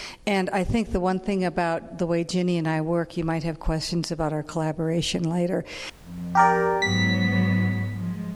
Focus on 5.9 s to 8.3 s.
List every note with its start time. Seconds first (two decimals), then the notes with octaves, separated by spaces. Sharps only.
6.05 F2
6.35 G4 A#4 D5
6.82 G#2 F#3 B3 B6
7.96 F3 G#3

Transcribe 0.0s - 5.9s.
and I think the one thing about the way Ginny and I work, you might have questions about our collaboration later,